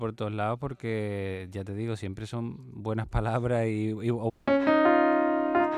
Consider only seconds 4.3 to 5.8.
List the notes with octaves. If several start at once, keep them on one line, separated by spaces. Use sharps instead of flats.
C#4
D#4
F4
F4
D#4